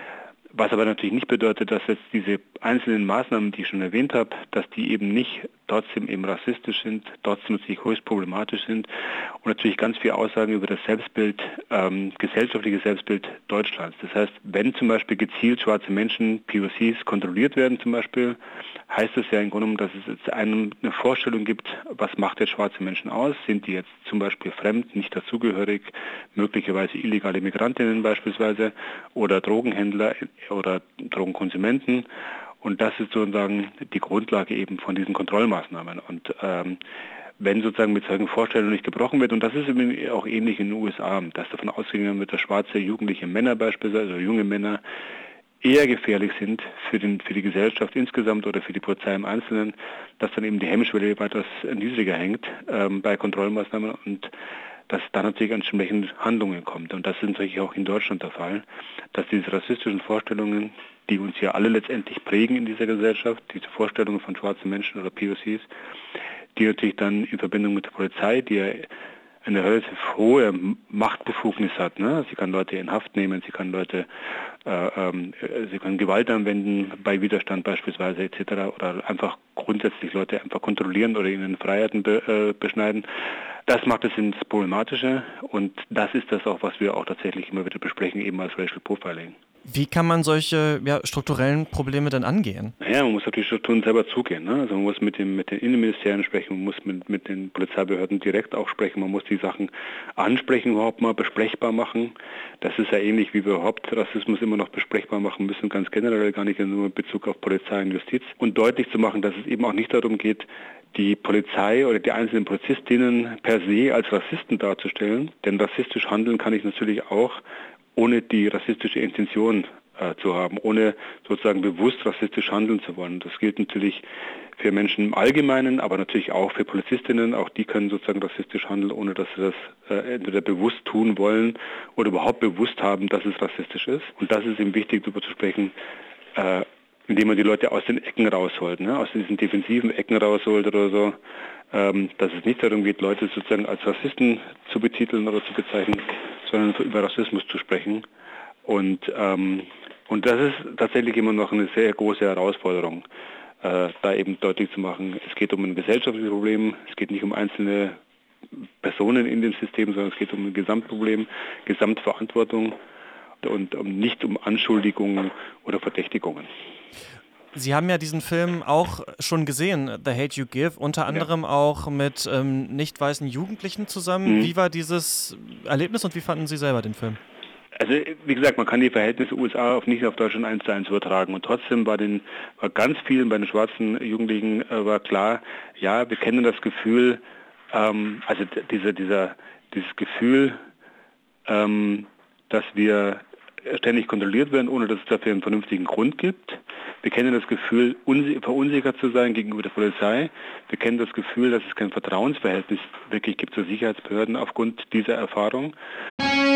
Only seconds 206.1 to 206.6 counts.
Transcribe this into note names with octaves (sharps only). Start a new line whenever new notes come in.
C#4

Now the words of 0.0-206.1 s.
Was aber natürlich nicht bedeutet, dass jetzt diese einzelnen Maßnahmen, die ich schon erwähnt habe, dass die eben nicht trotzdem eben rassistisch sind, trotzdem natürlich höchst problematisch sind und natürlich ganz viel Aussagen über das Selbstbild, ähm, gesellschaftliche Selbstbild Deutschlands. Das heißt, wenn zum Beispiel gezielt schwarze Menschen, POCs, kontrolliert werden zum Beispiel, heißt das ja im Grunde genommen, dass es jetzt einem eine Vorstellung gibt, was macht jetzt schwarze Menschen aus? Sind die jetzt zum Beispiel fremd, nicht dazugehörig, möglicherweise illegale Migrantinnen beispielsweise oder Drogenhändler oder Drogenkonsumenten? Und das ist sozusagen die Grundlage eben von diesen Kontrollmaßnahmen. Und ähm, wenn sozusagen mit solchen Vorstellungen nicht gebrochen wird, und das ist auch ähnlich in den USA, dass davon ausgegangen wird, dass schwarze jugendliche Männer beispielsweise, oder junge Männer, eher gefährlich sind für, den, für die Gesellschaft insgesamt oder für die Polizei im Einzelnen, dass dann eben die Hemmschwelle weitaus niedriger hängt ähm, bei Kontrollmaßnahmen und dass da natürlich entsprechend Handlungen kommt. Und das ist natürlich auch in Deutschland der Fall, dass diese rassistischen Vorstellungen, die uns ja alle letztendlich prägen in dieser Gesellschaft, diese Vorstellungen von schwarzen Menschen oder POCs, die natürlich dann in Verbindung mit der Polizei, die ja eine relativ hohe Machtbefugnis hat. Ne? Sie kann Leute in Haft nehmen, sie kann Leute, äh, ähm, sie kann Gewalt anwenden bei Widerstand beispielsweise etc. oder einfach grundsätzlich Leute einfach kontrollieren oder ihnen Freiheiten be, äh, beschneiden. Das macht es ins Problematische und das ist das auch, was wir auch tatsächlich immer wieder besprechen, eben als Racial Profiling. Wie kann man solche ja, strukturellen Probleme denn angehen? Naja, man muss auf die Strukturen selber zugehen. Ne? Also man muss mit, dem, mit den Innenministerien sprechen, man muss mit, mit den Polizeibehörden direkt auch sprechen, man muss die Sachen ansprechen, überhaupt mal besprechbar machen. Das ist ja ähnlich wie wir überhaupt Rassismus immer noch besprechbar machen müssen, ganz generell gar nicht nur in Bezug auf Polizei und Justiz. Und deutlich zu machen, dass es eben auch nicht darum geht, die Polizei oder die einzelnen Polizistinnen per se als Rassisten darzustellen. Denn rassistisch handeln kann ich natürlich auch ohne die rassistische Intention äh, zu haben, ohne sozusagen bewusst rassistisch handeln zu wollen. Das gilt natürlich für Menschen im Allgemeinen, aber natürlich auch für Polizistinnen. Auch die können sozusagen rassistisch handeln, ohne dass sie das äh, entweder bewusst tun wollen oder überhaupt bewusst haben, dass es rassistisch ist. Und das ist eben wichtig, darüber zu sprechen, äh, indem man die Leute aus den Ecken rausholt, ne? aus diesen defensiven Ecken rausholt oder so, ähm, dass es nicht darum geht, Leute sozusagen als Rassisten zu betiteln oder zu bezeichnen, sondern über Rassismus zu sprechen. Und, ähm, und das ist tatsächlich immer noch eine sehr große Herausforderung, äh, da eben deutlich zu machen, es geht um ein gesellschaftliches Problem, es geht nicht um einzelne Personen in dem System, sondern es geht um ein Gesamtproblem, Gesamtverantwortung und um, nicht um Anschuldigungen oder Verdächtigungen. Sie haben ja diesen Film auch schon gesehen, The Hate You Give, unter anderem ja. auch mit ähm, nicht weißen Jugendlichen zusammen. Mhm. Wie war dieses Erlebnis und wie fanden Sie selber den Film? Also wie gesagt, man kann die Verhältnisse USA auf nicht auf Deutschland eins zu eins übertragen. Und trotzdem war, den, war ganz vielen bei den schwarzen Jugendlichen äh, war klar, ja, wir kennen das Gefühl, ähm, also diese, dieser, dieses Gefühl, ähm, dass wir ständig kontrolliert werden, ohne dass es dafür einen vernünftigen Grund gibt. Wir kennen das Gefühl, verunsichert zu sein gegenüber der Polizei. Wir kennen das Gefühl, dass es kein Vertrauensverhältnis wirklich gibt zu Sicherheitsbehörden aufgrund dieser Erfahrung.